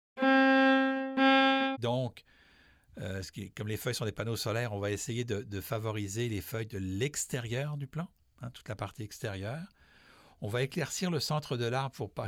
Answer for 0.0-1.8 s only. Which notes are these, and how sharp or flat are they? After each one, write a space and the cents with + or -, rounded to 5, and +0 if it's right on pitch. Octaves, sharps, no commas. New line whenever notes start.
C4 +35
C4 +45